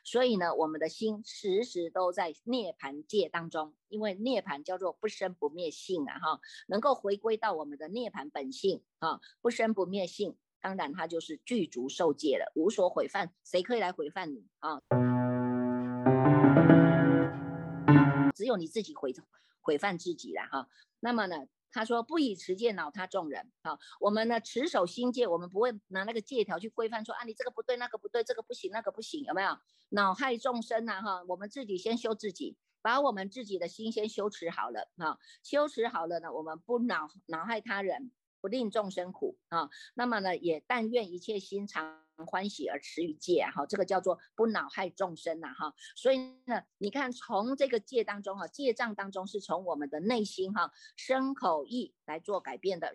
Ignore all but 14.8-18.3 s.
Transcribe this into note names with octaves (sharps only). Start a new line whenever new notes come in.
B2
C3
D3
C#3
E3
E3
D3
C#3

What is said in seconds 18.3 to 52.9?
只有你自己毁毁犯自己了哈。那么呢，他说不以持戒恼他众人啊。我们呢持守心戒，我们不会拿那个戒条去规范说啊，你这个不对，那个不对，这个不行，那个不行，有没有？恼害众生呐哈。我们自己先修自己，把我们自己的心先修持好了啊。修持好了呢，我们不恼恼害他人，不令众生苦啊。那么呢，也但愿一切心常。欢喜而持于戒哈，这个叫做不恼害众生呐哈，所以呢，你看从这个戒当中哈，戒障当中是从我们的内心哈，身口意来做改变的。